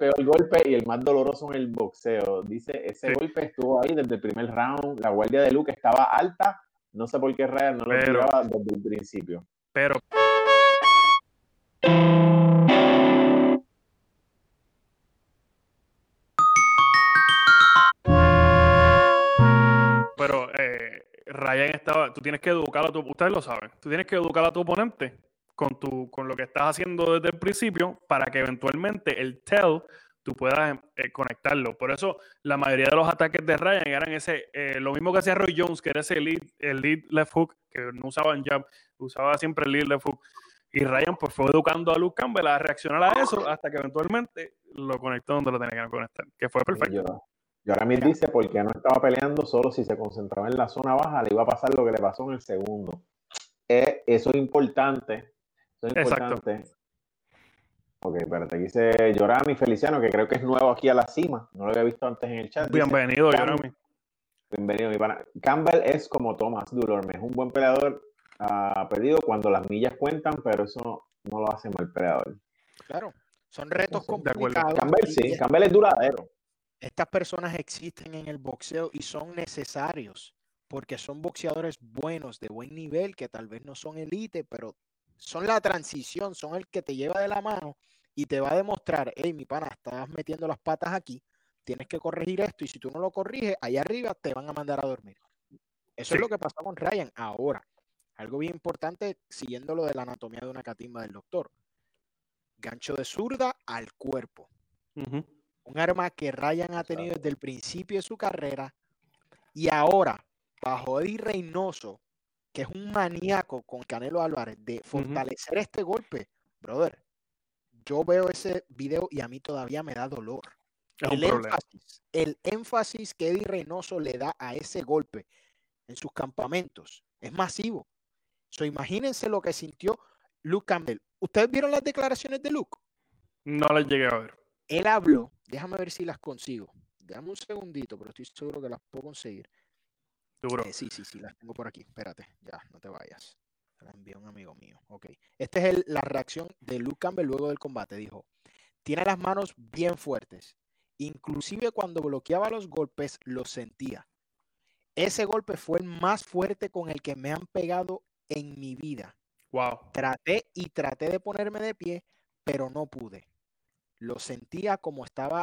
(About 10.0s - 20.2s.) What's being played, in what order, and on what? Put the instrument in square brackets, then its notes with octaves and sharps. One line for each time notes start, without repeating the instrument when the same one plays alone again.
[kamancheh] A4 C#5
C#5
C#6
[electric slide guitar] E3 E4 C5
C4 D4 E4 F#4 C#5 D5
[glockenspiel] D#6
C#7
C#6
A#6
G6
G7
F6
E6
C6
[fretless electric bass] D#1 E2 D4 [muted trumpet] F4 [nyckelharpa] C#5
[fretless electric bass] B2 A3 [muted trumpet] A#4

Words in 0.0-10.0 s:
peor golpe y el más doloroso en el boxeo. Dice, ese golpe estuvo ahí desde el primer round. La guardia de Luke estaba alta. No sé por qué Ryan no lo tiraba desde el principio. Pero,